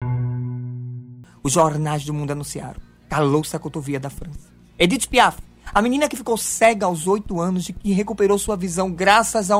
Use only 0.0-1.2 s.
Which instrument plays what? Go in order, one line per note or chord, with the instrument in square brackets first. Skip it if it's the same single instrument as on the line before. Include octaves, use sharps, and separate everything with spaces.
[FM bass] B2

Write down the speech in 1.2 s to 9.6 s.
os jornais do mundo anunciaram. Calou-se a cotovia da França. Edith Piaf a menina que ficou cega aos oito anos e que recuperou sua visão graças ao